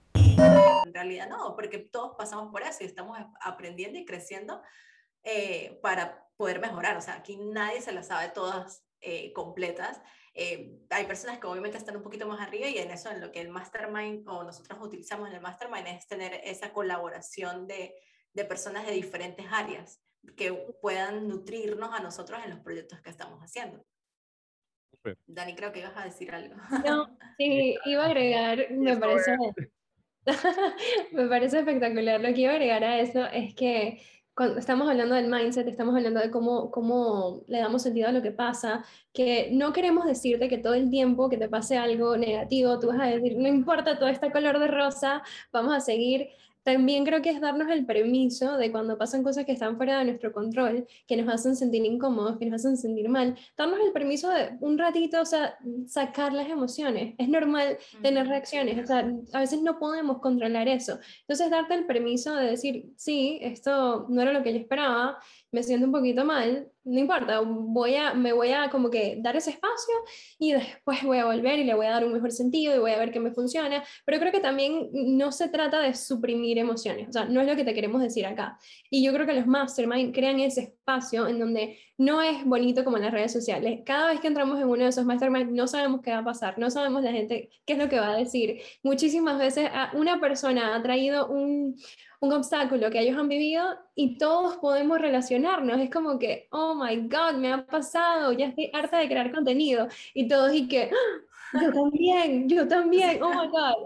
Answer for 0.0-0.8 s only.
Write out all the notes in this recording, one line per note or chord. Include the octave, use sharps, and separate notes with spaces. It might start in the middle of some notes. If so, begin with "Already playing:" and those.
F2 G#2
F3 C4 D#5
D5 B5
A#5